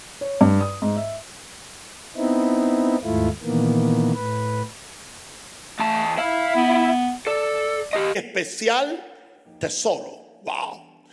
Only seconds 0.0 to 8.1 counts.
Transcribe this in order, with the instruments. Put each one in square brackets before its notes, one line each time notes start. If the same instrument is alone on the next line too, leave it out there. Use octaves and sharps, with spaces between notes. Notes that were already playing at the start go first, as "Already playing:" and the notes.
[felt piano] C#5
G2
D#6
G#2
E5
[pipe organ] B3 C4 D#4 E4
D#2 G#2 A3 E4 F4
A#2 D#3 E3 A#3 B3
A2 B4
[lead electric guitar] E2 A5 [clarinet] A3
[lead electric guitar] E4 E5 [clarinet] F5
[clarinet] B3
[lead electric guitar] A4 [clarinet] D5
[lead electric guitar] G4 D#5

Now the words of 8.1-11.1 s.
especial tesoro. Wow.